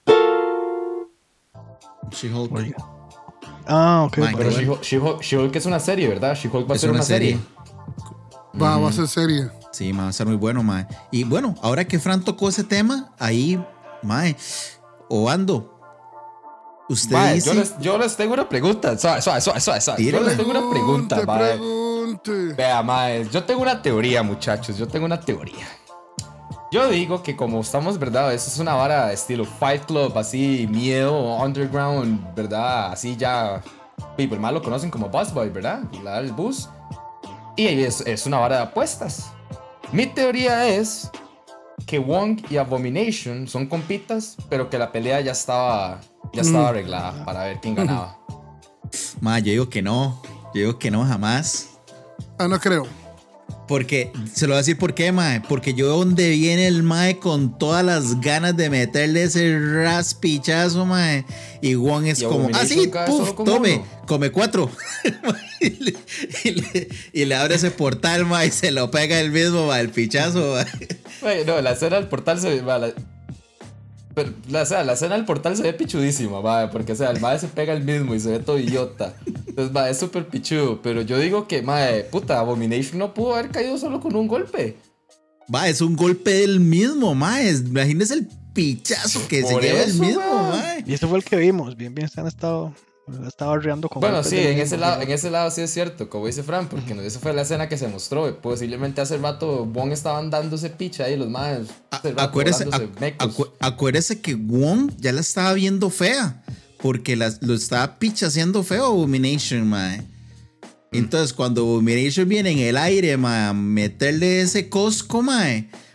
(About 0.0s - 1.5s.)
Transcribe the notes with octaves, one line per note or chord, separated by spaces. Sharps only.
F4 F#4 A4 A#4 D#5 F5